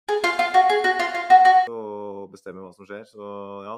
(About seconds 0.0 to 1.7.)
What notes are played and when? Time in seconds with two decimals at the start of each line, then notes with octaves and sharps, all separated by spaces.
0.09 G#4
0.24 F4
0.39 F4
0.54 F#4
0.69 G#4
0.84 F#4
0.99 F4
1.14 F4
1.30 F#4
1.45 F#4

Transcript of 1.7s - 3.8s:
og bestemme hva som skjer. Så ja,